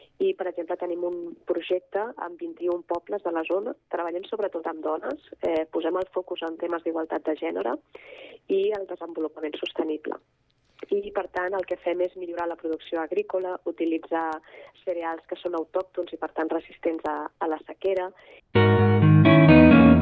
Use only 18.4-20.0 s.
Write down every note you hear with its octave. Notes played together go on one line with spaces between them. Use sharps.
G#2 F#4 A#4
G#2
D#3
D#3 C#4 E4
E2 B3 D#4
E2 A#3 C#4